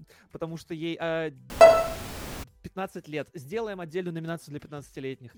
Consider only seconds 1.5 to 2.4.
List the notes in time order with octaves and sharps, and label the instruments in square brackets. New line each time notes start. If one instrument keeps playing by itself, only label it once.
[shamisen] E5